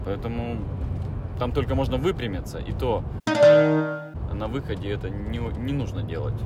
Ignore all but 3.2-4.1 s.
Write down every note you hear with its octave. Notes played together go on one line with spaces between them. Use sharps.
D#4
D4
D#3